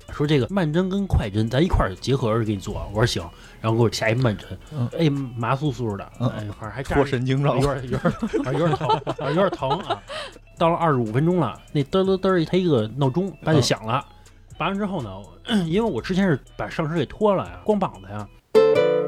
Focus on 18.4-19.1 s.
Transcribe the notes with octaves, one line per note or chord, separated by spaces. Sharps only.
D3 A4 C5
F3 B4 D5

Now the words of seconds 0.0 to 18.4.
说这个慢针跟快针咱一块儿结合着给你做。我说行，然后给我下一慢针，嗯哎麻酥酥的，嗯哎一会儿还扎戳神经了有了。点有点啊有点疼啊有点疼啊。到了二十五分钟了，那嘚嘚嘚一它一个闹钟，它就响了。拔完之后呢，因为我之前是把上身给脱了呀，光膀子呀。